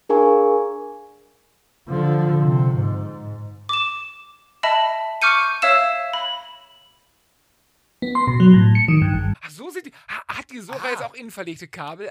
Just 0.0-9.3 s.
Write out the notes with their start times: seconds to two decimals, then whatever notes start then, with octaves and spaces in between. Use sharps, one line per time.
0.09 D4 G#4 A#4 F5 G#5 C#6
1.89 D3 F3
2.41 C3
2.75 G#2
3.69 D6 E7
4.63 D#5 E5 A5 B5
5.22 C#6 D6 F6 G6 C#7 D#7
5.62 C#5 E5 F5 E6 E7
6.13 B5
8.02 B3
8.15 C6
8.27 B2
8.40 F#3
8.54 A2
8.75 C#7
8.88 D#3
9.02 G2
9.13 G#1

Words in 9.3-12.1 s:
Ach, so sind die. Ha- Hat die Sora Ah. jetzt auch innenverlegte Kabel?